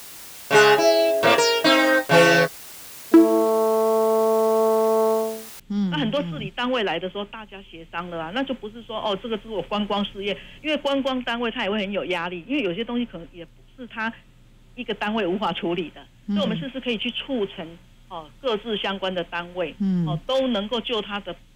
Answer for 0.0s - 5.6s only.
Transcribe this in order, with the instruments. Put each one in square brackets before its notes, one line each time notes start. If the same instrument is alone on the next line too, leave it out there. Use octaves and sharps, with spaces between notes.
[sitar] C#3 G#3 G#4
E4
A2 A#3 C4
A#4
C4 D#4
C#3 E3 C#4
[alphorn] A3 [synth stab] E4